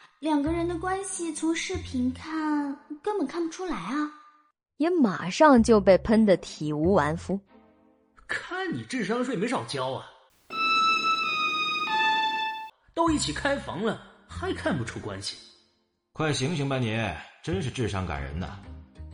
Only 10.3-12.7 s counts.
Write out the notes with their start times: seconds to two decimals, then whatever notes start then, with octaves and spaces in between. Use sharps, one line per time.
10.53 E6
11.26 D#6
11.90 A5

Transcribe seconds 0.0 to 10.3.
两个人的关系从视频看根本看不出来啊！也马上就被喷得体无完肤。看你智商税没少交啊，